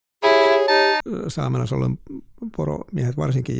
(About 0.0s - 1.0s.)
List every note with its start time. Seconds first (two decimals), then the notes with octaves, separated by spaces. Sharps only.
0.23 E4 G4 G#4 C#5
0.68 D#4 G4 A5